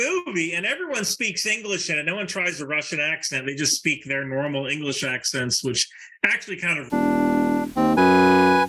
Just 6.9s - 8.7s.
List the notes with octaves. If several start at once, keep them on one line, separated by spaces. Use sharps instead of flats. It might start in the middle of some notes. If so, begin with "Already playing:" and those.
E1 D4
D#2 C4
F#2 B4 G#5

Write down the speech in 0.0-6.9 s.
movie. And everyone speaks English in it. No one tries a Russian accent. They just speak their normal English accents, which actually kind of